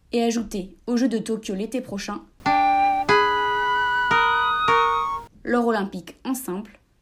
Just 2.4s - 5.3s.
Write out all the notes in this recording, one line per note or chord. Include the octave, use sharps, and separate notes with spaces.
D4 G5
G#4 B5 F#6
A#4 D#6
A#4 C#6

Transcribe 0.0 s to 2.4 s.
et ajouter au Jeu de Tokyo l'été prochain